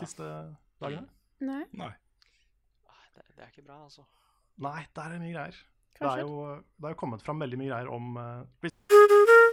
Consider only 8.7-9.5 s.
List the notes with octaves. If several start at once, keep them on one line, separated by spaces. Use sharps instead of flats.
G#4
G#4
A#4